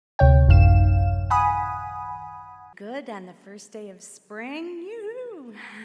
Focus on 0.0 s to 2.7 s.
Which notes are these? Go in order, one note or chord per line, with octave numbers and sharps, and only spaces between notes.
D2 C3 C#5 G5
A1 F#2 D#3 F5 E7
F#5 G#5 B5 D#6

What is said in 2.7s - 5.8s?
good on the first day of spring. Yoo-hoo.